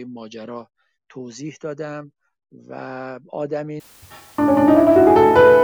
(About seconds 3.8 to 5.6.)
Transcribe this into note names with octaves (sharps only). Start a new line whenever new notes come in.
D4
C#4
D4
D#4
E4
E4
F#4
G#4
A4
B4